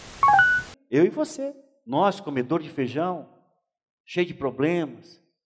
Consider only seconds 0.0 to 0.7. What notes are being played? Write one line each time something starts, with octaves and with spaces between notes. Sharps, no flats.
C#6
G#5
G5
F#6